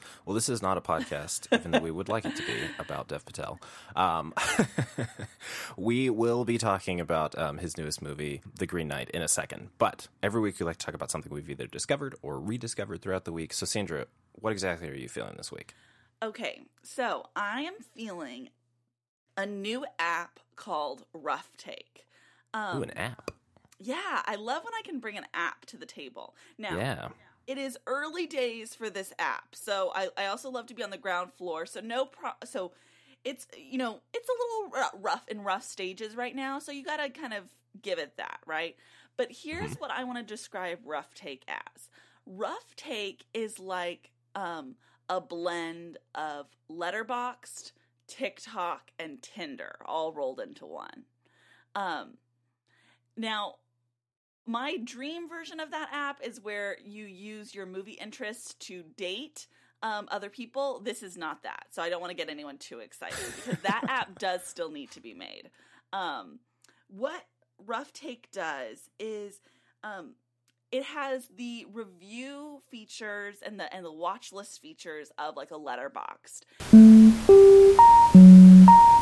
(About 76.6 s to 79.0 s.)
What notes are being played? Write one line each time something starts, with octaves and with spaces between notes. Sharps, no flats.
A3
G4
A#5
F#3
A#5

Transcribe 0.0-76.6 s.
well, this is not a podcast, even though we would like it to be about Dev Patel. Um, we will be talking about um, his newest movie, The Green Knight, in a second. But every week we like to talk about something we've either discovered or rediscovered throughout the week. So, Sandra, what exactly are you feeling this week? Okay, so I am feeling a new app called Rough Take. Um, Ooh, an app. Yeah, I love when I can bring an app to the table. Now, Yeah. It is early days for this app, so I, I also love to be on the ground floor. So no, pro- so it's you know it's a little rough in rough stages right now. So you got to kind of give it that right. But here's what I want to describe Rough Take as. Rough Take is like um, a blend of Letterboxd, TikTok, and Tinder all rolled into one. Um, now, my dream version of that app is where you use your movie interests to date um, other people. This is not that. So I don't want to get anyone too excited because that app does still need to be made. Um, what Rough Take does is um, it has the review features and the and the watch list features of like a Letterboxd.